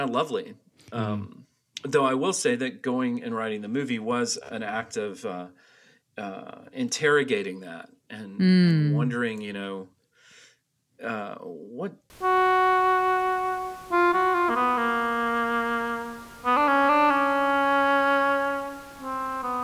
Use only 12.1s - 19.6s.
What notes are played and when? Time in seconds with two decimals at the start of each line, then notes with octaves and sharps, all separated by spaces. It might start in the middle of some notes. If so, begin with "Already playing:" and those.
12.23 F#4
13.92 F4
14.14 F#4
14.34 F4
14.49 A#3
14.56 B3
14.77 A#3
16.46 B3
16.57 D4
16.68 C#4
16.89 D4
17.10 C#4
19.01 C4
19.43 B3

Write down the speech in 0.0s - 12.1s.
of lovely um though i will say that going and writing the movie was an act of uh uh, interrogating that and, and wondering, you know, uh, what